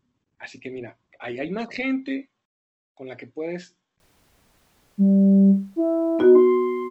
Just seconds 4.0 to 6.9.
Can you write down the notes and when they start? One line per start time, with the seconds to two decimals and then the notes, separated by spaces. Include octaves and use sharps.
4.98 G3
5.76 E4
6.19 B3 D#4 F#4
6.35 C6